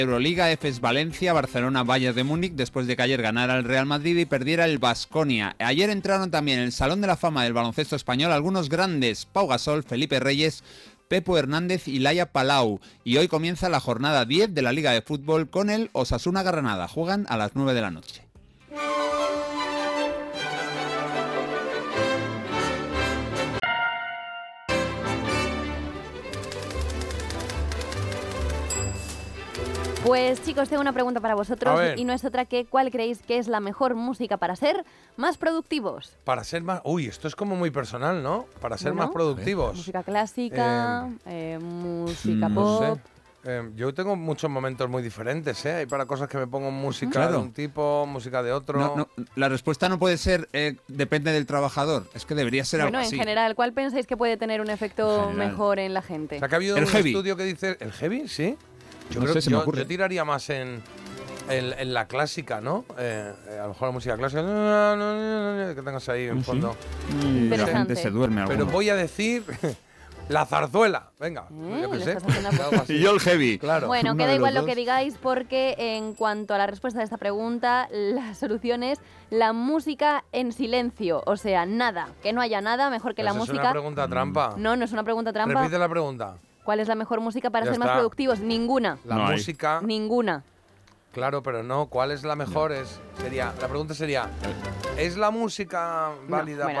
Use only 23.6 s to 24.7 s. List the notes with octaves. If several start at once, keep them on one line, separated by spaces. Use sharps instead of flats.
F5 F#5 A#5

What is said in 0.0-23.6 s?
Euroliga, EFES Valencia, Barcelona, Bayern de Múnich, después de que ayer ganara el Real Madrid y perdiera el Basconia. Ayer entraron también en el Salón de la Fama del baloncesto español algunos grandes, Pau Gasol, Felipe Reyes, Pepo Hernández y Laia Palau. Y hoy comienza la jornada 10 de la Liga de Fútbol con el Osasuna Granada. Juegan a las 9 de la noche.